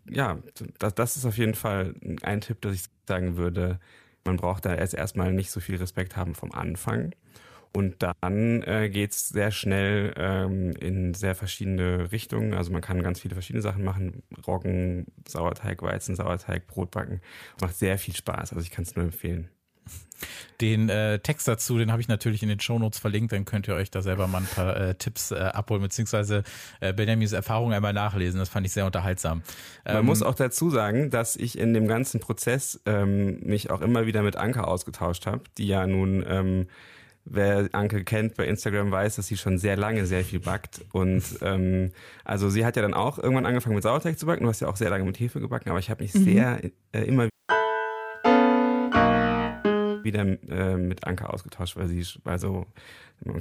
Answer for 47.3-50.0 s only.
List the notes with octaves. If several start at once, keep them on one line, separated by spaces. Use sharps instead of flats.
A4 E5 B5 F#6 G6
B3 C#4 A4 F5
B1 A#3 C#6 F#6
G#3